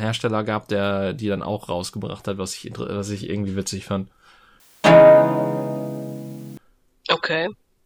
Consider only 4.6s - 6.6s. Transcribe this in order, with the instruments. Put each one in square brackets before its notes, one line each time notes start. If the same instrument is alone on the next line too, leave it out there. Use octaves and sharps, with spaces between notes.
[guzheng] C#3 E3 G#3 B3 C#4 D#4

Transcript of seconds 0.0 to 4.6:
Hersteller gab, der die dann auch rausgebracht hat, was ich, was ich irgendwie witzig fand.